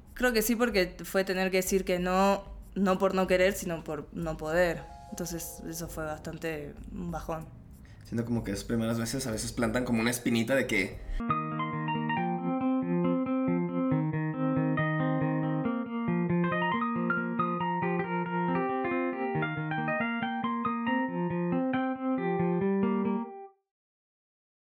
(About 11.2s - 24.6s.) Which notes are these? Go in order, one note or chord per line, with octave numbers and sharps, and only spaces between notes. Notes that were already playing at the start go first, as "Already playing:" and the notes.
Already playing: A#3
D#3 D#6
A#3
C6
D#3
A#5
A#3
A#5
F3 G5
C4
C4
F3
C4
C4
F3
C4
D#3
D#3
C4
D#3
D#3 D#5
C4
D#3
C4
A#3
A#3
F3
F3
C5
F3 D#5
A#5
A#3 C6
D#6
F3
F6
A#3
F3 D#6
F3 A#5
F3 G4
G4
F3 A#4
F3 A#4
C4
G4
C4
F4
C4
A#3 G4
D#3
F5
D#3
G5
A#3
D#5
A#3 F5
A#3 G5
A#3 C6
A#3 D#6
C4 A#5
F3
F3
C4
C4 G5
C4
F3 G4
F3
G3
A#3
A#3